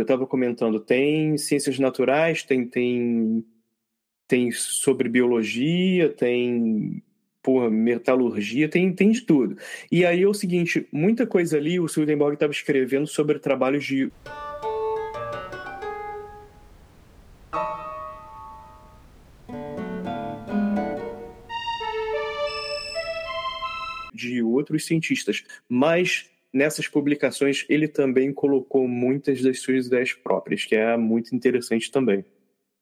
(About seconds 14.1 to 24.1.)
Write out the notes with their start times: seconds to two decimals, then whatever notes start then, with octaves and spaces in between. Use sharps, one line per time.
14.26 D4
14.63 A3
14.96 G#4
15.14 A#2
15.33 F#3
15.52 F#4
15.66 G5
15.82 G#4
17.53 D#5 A5 B5 C#6 D#6 E6
19.49 D3 B3
19.77 F#3 A3
20.05 A2 D3 B3 F5
20.47 G3 G#3 B3 F4
20.76 F2 D4 E4 A4 F#5
20.97 F#4 A#4
21.49 A#5
21.80 A4
22.13 D5
22.46 E7
22.94 E5
23.25 C6
23.63 E6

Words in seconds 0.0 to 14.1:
eu estava comentando. Tem ciências naturais, tem tem tem sobre biologia, tem porra, metalurgia, tem, tem de tudo. E aí é o seguinte, muita coisa ali o Swedenborg estava escrevendo sobre trabalhos de,